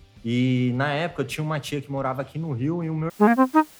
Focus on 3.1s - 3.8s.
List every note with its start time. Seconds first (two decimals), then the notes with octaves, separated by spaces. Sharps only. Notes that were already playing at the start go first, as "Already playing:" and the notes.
3.19 G#3
3.27 A#3
3.37 C4
3.54 D#4